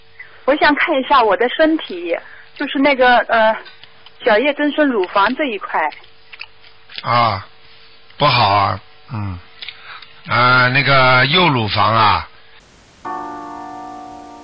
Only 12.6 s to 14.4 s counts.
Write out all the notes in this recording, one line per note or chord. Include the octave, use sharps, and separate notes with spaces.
A#2 F#3 D4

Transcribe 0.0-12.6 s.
我想看一下我的身体。就是那个呃小叶增生乳房这一块。啊，不好啊，嗯，啊，那个右乳房啊，